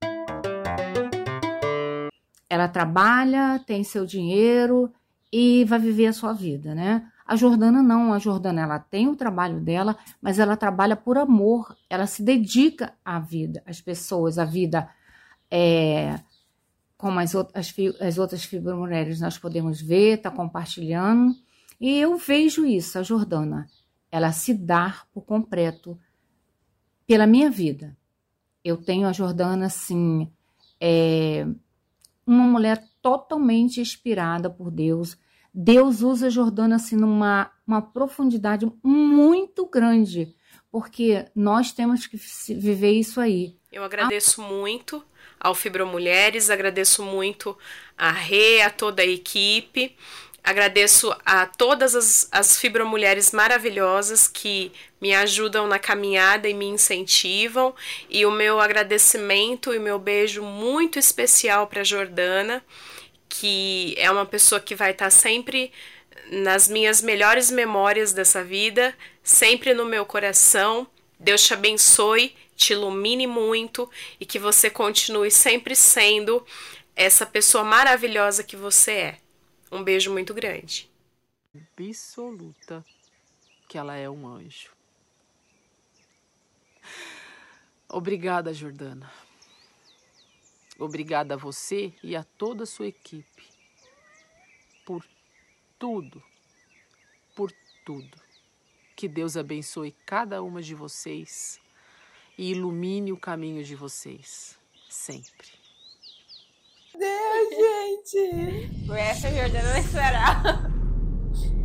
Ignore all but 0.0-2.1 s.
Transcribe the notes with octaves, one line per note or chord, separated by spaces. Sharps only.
E4
D#2
G3
F2
F#3
B3
F#4
C3
E4
D3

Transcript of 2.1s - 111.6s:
ela trabalha, tem seu dinheiro e vai viver a sua vida, né? A Jordana não, a Jordana ela tem o trabalho dela, mas ela trabalha por amor, ela se dedica à vida, às pessoas, à vida é, como as, outras, as outras mulheres nós podemos ver, está compartilhando. E eu vejo isso, a Jordana ela se dar por completo pela minha vida. Eu tenho a Jordana, assim, é, uma mulher totalmente inspirada por Deus. Deus usa a Jordana, assim, numa uma profundidade muito grande, porque nós temos que viver isso aí. Eu agradeço a... muito ao Fibromulheres, agradeço muito a Rê, a toda a equipe. Agradeço a todas as, as fibromulheres maravilhosas que me ajudam na caminhada e me incentivam. E o meu agradecimento e meu beijo muito especial para Jordana, que é uma pessoa que vai estar tá sempre nas minhas melhores memórias dessa vida, sempre no meu coração. Deus te abençoe, te ilumine muito e que você continue sempre sendo essa pessoa maravilhosa que você é. Um beijo muito grande. Absoluta que ela é um anjo. Obrigada, Jordana. Obrigada a você e a toda a sua equipe por tudo, por tudo. Que Deus abençoe cada uma de vocês e ilumine o caminho de vocês sempre. Deus, gente! Por essa a Jordana não esperava.